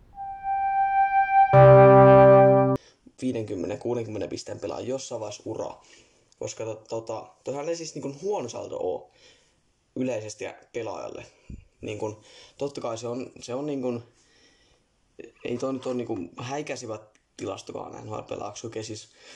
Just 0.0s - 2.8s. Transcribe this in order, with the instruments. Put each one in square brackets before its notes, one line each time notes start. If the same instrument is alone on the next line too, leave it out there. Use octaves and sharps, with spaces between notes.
[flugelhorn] G5
[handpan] C3 [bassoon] G3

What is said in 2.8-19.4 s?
50-60 pisteen pelaajan jossain vaiheessa uraa. Koska to, tota, toihan ei siis niin huono saldo ole yleisesti pelaajalle. Niin kun, totta kai se on, se on niin kun, ei toi nyt ole niin häikäisivät tilastokaan nhl pelaaksi oikein siis